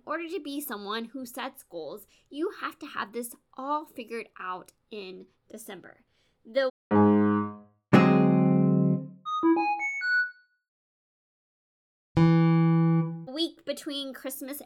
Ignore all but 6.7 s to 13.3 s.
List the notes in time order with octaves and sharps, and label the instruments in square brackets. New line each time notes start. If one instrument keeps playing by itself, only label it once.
[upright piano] G#2 G#5
[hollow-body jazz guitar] D3 F#3 G#3 C4 G#4
[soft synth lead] D#6
E4
G#5
C#7
F#6
[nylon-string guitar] E3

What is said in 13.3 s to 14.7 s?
week between Christmas